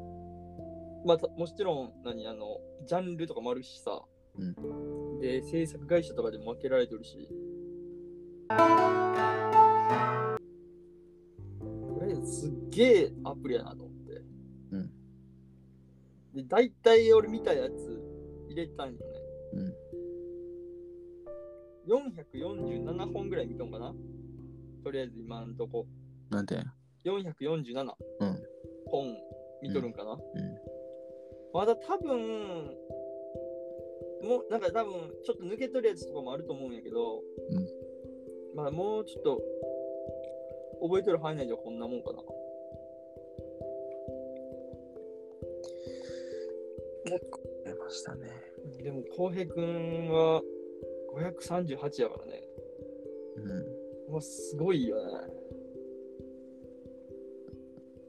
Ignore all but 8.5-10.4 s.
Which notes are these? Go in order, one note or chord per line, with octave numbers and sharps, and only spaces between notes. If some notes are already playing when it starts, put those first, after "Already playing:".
Already playing: A2 A3
E4
F#4
A2 A3
A4
B2 F#3 A3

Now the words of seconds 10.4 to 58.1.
とりあえずすっげえアプリやなと思って。うん。で、大体俺見たやつ入れたんよね。うん。447本ぐらい見たんかな とりあえず今んとこ。なんで 447うん。本見とるんかな、うん。まだ多分、もうなんか多分ちょっと抜けとるやつとかもあると思うんやけど、うんまあもうちょっと覚えとる範囲内ではこんなもんかな。出ましたね。でも、浩平くんは 538やからね。うん。もうすごいよね。